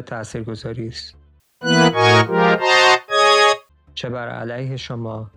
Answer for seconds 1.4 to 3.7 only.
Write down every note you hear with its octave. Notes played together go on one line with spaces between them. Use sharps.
E3 A#3 B3 E4 B4 F#6
A2 F#4 A#4 D#5 G#5 C#6
F3 G#3 F4 G4 A#4
F#4 C5 D#5 A5 A#5 C6
G#4 C#5 D#5 D#6 G#6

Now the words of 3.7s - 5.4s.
چه بر علیه شما